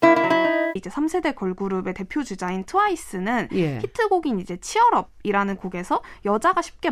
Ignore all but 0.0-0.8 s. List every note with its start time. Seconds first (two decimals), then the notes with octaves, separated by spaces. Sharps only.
0.02 A#3 E4
0.16 E4
0.24 F#3
0.30 E4
0.44 D#4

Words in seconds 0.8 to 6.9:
이제 3세대 걸그룹의 대표 주자인 트와이스는 예. 히트곡인 이제 Cheer Up이라는 곡에서 여자가 쉽게